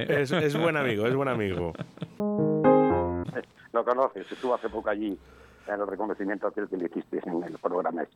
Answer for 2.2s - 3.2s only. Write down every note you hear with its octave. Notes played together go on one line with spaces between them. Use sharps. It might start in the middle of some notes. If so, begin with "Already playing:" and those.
Already playing: G#3
D#3
C4 G#4 C5
F2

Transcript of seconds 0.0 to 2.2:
¿eh? Es, buen amigo, es buen amigo.